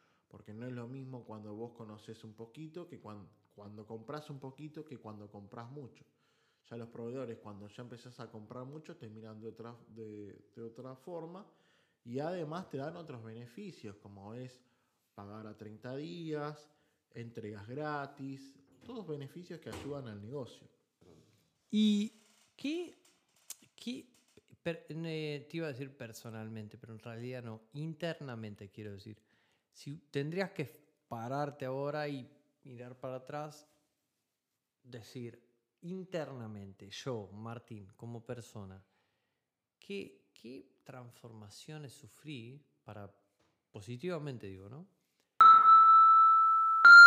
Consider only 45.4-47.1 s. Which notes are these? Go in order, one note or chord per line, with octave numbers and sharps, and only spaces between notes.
E6
F6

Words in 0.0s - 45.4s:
Porque no es lo mismo cuando vos conoces un poquito que cuando, cuando compras un poquito que cuando compras mucho. Ya los proveedores cuando ya empezás a comprar mucho te miran de otra, de, de otra forma y además te dan otros beneficios como es pagar a 30 días, entregas gratis, todos beneficios que ayudan al negocio. ¿Y qué, qué per- eh, te iba a decir personalmente, pero en realidad no, internamente quiero decir. Si tendrías que pararte ahora y mirar para atrás, decir internamente, yo, Martín, como persona, ¿qué, qué transformaciones sufrí para, positivamente digo, ¿no?